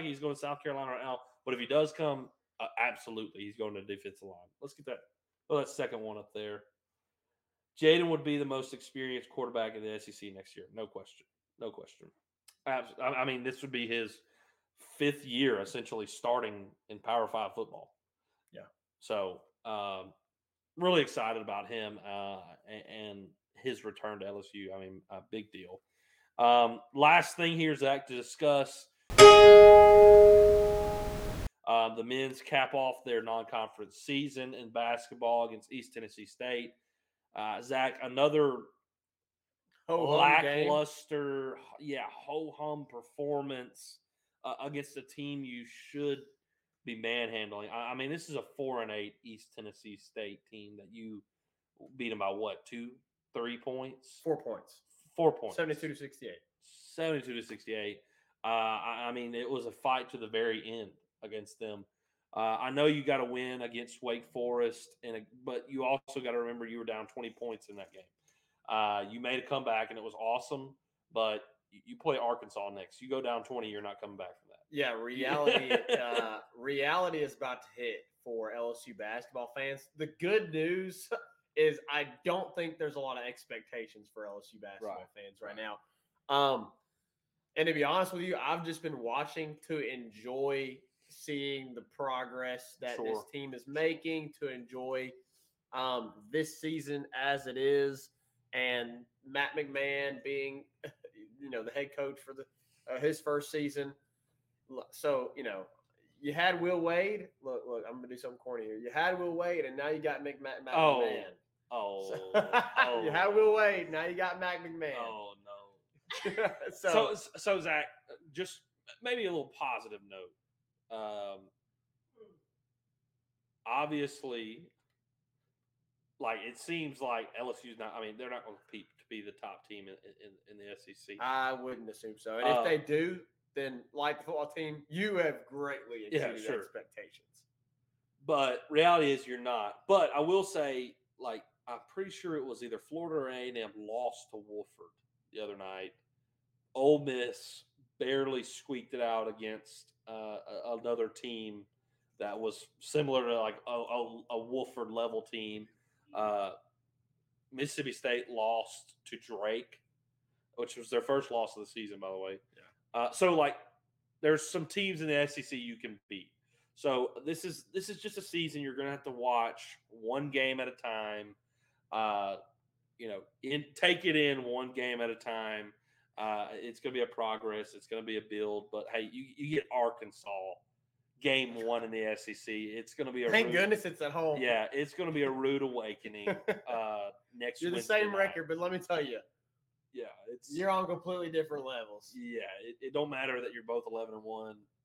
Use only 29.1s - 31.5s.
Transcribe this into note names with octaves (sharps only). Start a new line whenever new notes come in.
G#4 D#5